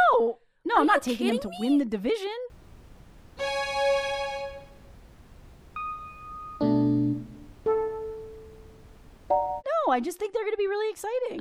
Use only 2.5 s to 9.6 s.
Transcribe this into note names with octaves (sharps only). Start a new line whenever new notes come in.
C#5 G#5
D#6
B2 A3 D4
A4
D5 F#5 A#5